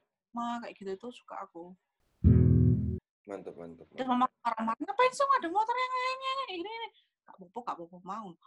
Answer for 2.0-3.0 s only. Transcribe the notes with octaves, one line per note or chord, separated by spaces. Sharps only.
E2 G#2 B2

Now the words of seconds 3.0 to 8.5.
Mantap mantap. terus mantap. mama marah-marah ngapain sih ada motor yang lainnya ini ini gak apa-apa gak apa-apa mau